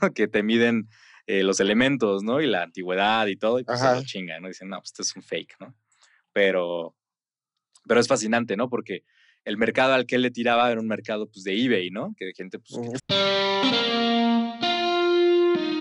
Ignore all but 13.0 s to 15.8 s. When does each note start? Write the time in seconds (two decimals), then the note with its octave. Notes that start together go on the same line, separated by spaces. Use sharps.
13.11 G3
13.63 C4
13.72 A#3
14.63 F4
15.56 D#4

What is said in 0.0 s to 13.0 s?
que te miden eh, los elementos, ¿no? Y la antigüedad y todo, y pues se lo chingan, ¿no? Dicen, no, pues esto es un fake, ¿no? Pero, pero es fascinante, ¿no? Porque el mercado al que él le tiraba era un mercado pues de eBay, ¿no? Que de gente pues...